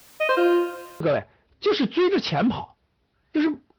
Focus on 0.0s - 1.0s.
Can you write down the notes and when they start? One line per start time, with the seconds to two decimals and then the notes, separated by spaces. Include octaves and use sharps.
0.20 D#5
0.28 C5
0.37 F4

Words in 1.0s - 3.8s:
各位，就是追着钱跑，就是